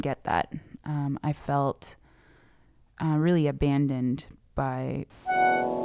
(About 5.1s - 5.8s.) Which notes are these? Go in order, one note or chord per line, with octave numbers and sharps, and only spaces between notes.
F#1 E2 B2 F#5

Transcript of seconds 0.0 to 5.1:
get that. Um, I felt uh, really abandoned by